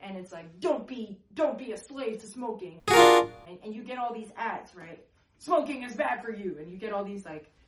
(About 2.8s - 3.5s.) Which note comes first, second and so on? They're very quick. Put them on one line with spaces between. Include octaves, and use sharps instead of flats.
G#4 F#4 A#4 F4 D4